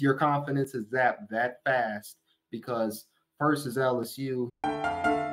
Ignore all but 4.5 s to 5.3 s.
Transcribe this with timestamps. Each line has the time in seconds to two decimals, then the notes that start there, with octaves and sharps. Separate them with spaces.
4.64 D3 A3 G5
4.84 F2 F5
5.04 D3 A3 F5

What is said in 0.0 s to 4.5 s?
Your confidence is that that fast because first is LSU.